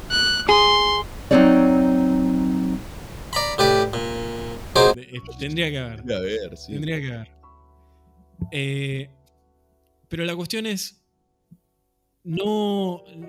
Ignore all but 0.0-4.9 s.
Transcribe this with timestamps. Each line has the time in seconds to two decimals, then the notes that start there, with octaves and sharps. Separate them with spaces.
0.11 F#6
0.49 G#4 C6
1.31 F#3 G#3 C4 D#4 C#5 D5
3.33 D5 A#5 B5
3.58 A2 G4 B4 D5
3.93 A#2
4.76 A#1 F#3 D#4 G#4 C5 D6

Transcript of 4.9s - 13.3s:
De, eh, tendría que haber. Tendría que haber, sí. Tendría que haber. Eh, pero la cuestión es. No.